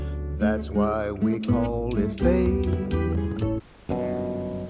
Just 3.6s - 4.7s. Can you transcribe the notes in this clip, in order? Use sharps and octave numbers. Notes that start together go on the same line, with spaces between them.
G1 F#2 B2